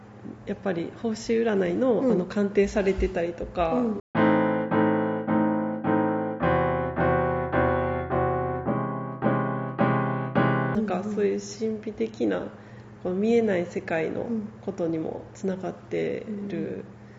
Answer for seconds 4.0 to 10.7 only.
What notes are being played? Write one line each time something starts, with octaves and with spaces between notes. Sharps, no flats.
A2 E3 A3 C4 D#4
A2 E3 A3 C4 D#4
A2 E3 A3 C4 D#4
A2 E3 A3 C4 D#4
E2 C3 E3 C4 F#4
E2 C3 E3 C4 F#4
E2 C3 E3 C4 F#4
E2 C3 E3 C4 F#4
C3 E3 G#3 C#4
C3 E3 G#3 C#4
C3 E3 G#3 C#4
C3 E3 G#3 C#4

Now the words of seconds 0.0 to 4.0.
やっぱり報酬占いの,、うん。あの鑑定されてたりとか、うんうんうん。